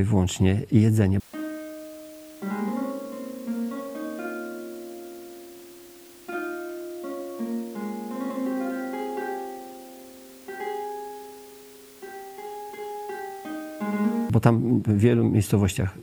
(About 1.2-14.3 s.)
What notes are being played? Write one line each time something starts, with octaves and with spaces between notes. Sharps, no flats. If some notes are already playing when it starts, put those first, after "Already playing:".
D#4
G3
G#3
A#3
C4
C#4
C4
A#3
C#4
D#4
F4
D#4 F4
C#4
A#3
G#3
C4
C#4
C4
G4
F4
G4
G#4
G4
G4
G#4
G4
G#4
G#4
G4
D#4
G#3
G#3
A#3